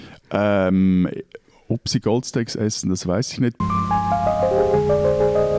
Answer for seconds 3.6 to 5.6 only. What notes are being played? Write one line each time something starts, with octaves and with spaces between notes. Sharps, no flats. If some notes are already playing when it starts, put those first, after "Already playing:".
Already playing: G2 F3 G#3 C6
D6
G#5
F5
D#5
C5
G4
G#4
F2 D3 G#3 G#4
D5
C5
G#4
D#5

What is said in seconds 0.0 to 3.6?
Ähm, ob sie Goldsteaks essen, das weiß ich nicht.